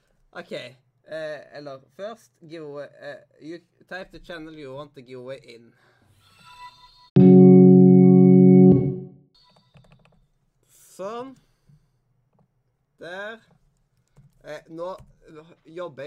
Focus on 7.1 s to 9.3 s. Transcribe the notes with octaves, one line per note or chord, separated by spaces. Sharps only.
C#3 F#3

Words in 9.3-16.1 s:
Sånn. Der. Eh, nå jobber